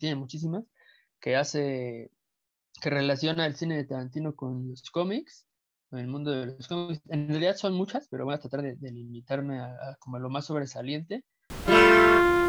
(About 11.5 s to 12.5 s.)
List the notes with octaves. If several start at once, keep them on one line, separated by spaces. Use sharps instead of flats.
G3 A3 F4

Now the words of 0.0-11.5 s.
tiene muchísimas, que hace, que relaciona el cine de Tarantino con los cómics, con el mundo de los cómics. En realidad son muchas, pero voy a tratar de, limitarme a, como lo más sobresaliente.